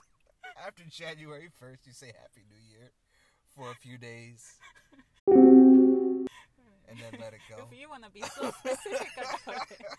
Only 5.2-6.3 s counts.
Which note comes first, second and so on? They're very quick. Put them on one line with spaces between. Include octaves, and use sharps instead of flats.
G4 F#4 C4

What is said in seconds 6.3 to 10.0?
and then let it go. If you wanna be so specific about it